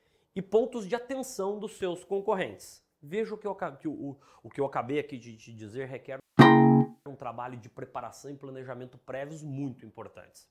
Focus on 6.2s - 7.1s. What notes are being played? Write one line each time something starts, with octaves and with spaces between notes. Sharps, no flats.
C#3 A#3 E4 G5 A#5 C6